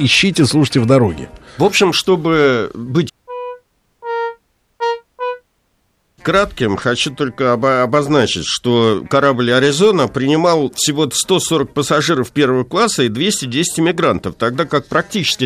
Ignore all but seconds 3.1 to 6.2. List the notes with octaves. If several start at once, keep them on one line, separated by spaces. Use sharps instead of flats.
B4
A#4
A#4
B4